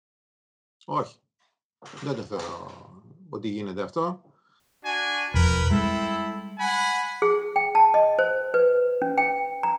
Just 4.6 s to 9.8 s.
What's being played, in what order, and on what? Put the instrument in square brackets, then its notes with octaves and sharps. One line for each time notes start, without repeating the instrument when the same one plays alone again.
[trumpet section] D4 F#4 G#5
[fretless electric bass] E1 F2 [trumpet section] A#4 B4 B5
[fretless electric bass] G3 G#3 [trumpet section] C4 E4 A4
[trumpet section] F#5 G#5 B5
[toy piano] G#4
G5
A5
D#5
C5
B4
C#4
G5
A#5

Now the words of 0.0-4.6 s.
Όχι. Δεν το θεωρώ ότι γίνεται αυτό.